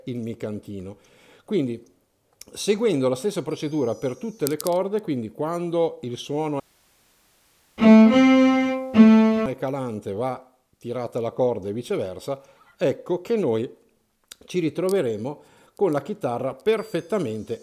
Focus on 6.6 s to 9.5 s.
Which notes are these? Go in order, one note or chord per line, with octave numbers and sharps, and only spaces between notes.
A3
C4
A3